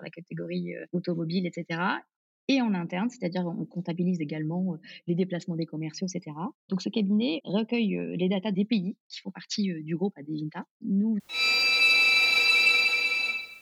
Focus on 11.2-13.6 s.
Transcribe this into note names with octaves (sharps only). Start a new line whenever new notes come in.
E6 D7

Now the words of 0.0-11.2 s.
la catégorie euh, automobile, etc., et en interne, c'est-à-dire on comptabilise également les déplacements des commerciaux, etc. Donc ce cabinet recueille les datas des pays qui font partie du groupe Adevinta, nous